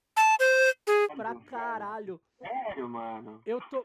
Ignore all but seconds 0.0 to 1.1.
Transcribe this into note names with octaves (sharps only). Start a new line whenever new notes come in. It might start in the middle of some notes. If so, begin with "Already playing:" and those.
A5
C5
G#4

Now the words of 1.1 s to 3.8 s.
pra Caralho, caralho. Sério, mano. Eu tô,